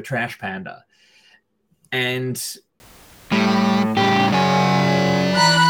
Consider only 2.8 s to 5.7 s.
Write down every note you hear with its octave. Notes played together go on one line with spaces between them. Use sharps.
A2 G3
A2 C#3 G3 G4
F#2 D5 G#5
E3 A#5 B5 F#6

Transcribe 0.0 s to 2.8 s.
a trash panda. And